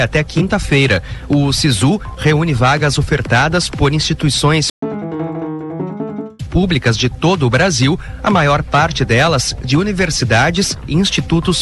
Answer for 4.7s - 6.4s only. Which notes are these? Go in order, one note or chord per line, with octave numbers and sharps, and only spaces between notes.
A3
G#3
E3
D#3
E3
D#3
E3
D#3
D#3
E3
F#3
G#3
A3
G#3
A3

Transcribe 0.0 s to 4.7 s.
até quinta-feira. O SISU reúne vagas ofertadas por instituições